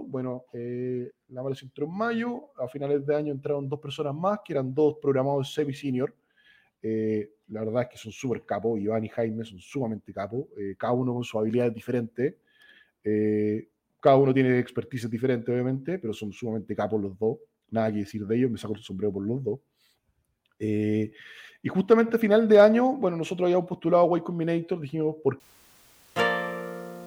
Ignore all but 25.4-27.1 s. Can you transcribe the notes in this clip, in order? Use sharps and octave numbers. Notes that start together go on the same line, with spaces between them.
F3 A#3 A4 A#4 D5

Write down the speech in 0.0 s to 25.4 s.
Bueno, eh, la Mala entró en mayo, a finales de año entraron dos personas más, que eran dos programados semi-senior. Eh, la verdad es que son súper capos, Iván y Jaime son sumamente capos, eh, cada uno con su habilidad diferente. cada uno tiene expertise diferente, obviamente, pero son sumamente capos los dos. Nada que decir de ellos, me saco el sombrero por los dos. Eh, y justamente a final de año, bueno, nosotros habíamos postulado a Y Combinator, dijimos, ¿por